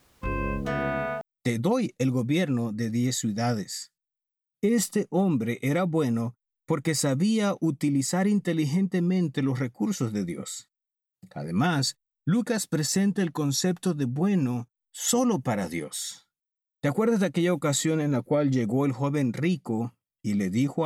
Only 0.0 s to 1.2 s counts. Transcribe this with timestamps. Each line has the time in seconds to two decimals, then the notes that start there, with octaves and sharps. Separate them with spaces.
0.23 G1 C#2 G#3 C5
0.66 D3 A3 B3